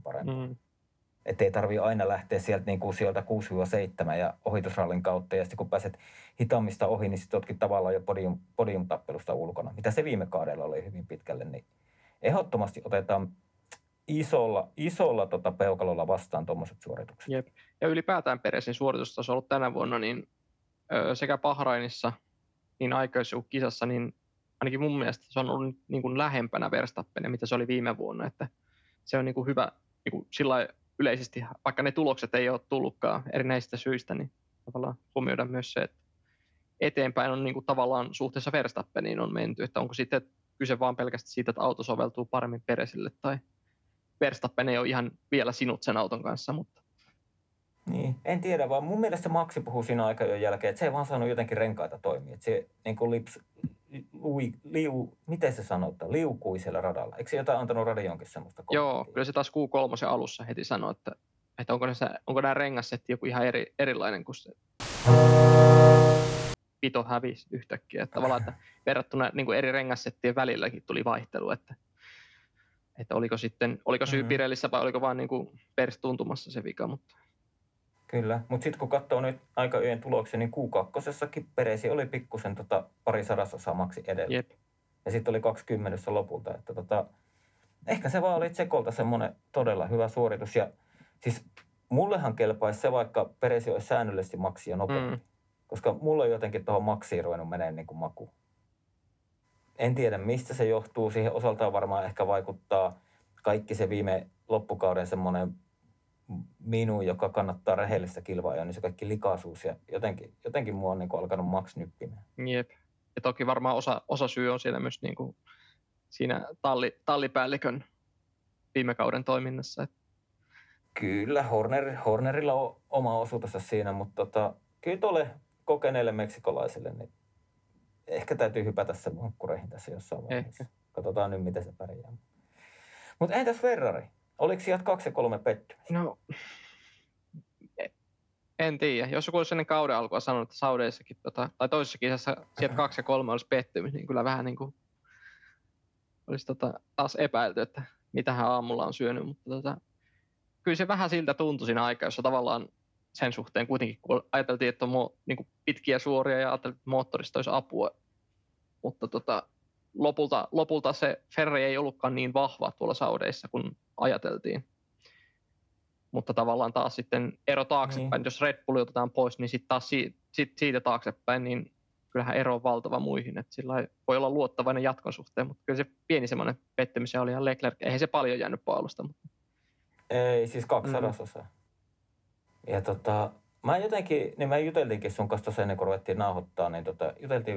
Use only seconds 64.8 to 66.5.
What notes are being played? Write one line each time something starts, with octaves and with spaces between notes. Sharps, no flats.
B2 D#3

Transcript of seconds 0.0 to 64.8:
parempaa. Mm. Että ei tarvi aina lähteä sieltä, niin kuin sieltä 6-7 ja ohitusrallin kautta. Ja sitten kun pääset hitaammista ohi, niin sitten oletkin tavallaan jo podium, podiumtappelusta ulkona. Mitä se viime kaudella oli hyvin pitkälle, niin ehdottomasti otetaan isolla, isolla tota peukalolla vastaan tuommoiset suoritukset. Jep. Ja ylipäätään Peresin suoritustaso on ollut tänä vuonna niin sekä Bahrainissa, niin kisassa, niin ainakin mun mielestä se on ollut niin kuin lähempänä Verstappenia, mitä se oli viime vuonna. Että se on niin kuin hyvä niin kuin sillä yleisesti, vaikka ne tulokset ei ole tullutkaan erinäisistä syistä, niin tavallaan huomioida myös se, että eteenpäin on niin kuin tavallaan suhteessa Verstappeniin on menty, että onko sitten kyse vaan pelkästään siitä, että auto soveltuu paremmin Peresille tai Verstappen ei ole ihan vielä sinut sen auton kanssa, mutta niin, en tiedä, vaan mun mielestä Maxi puhuu siinä aikajojen jälkeen, että se ei vaan saanut jotenkin renkaita toimia. Että se niin kuin lips, lui, liu, miten se sanotaan, liukui siellä radalla. Eikö se jotain antanut radionkin semmoista Joo, kyllä se taas Q3 alussa heti sanoi, että, että onko, ne, onko nämä rengassetti joku ihan eri, erilainen kuin se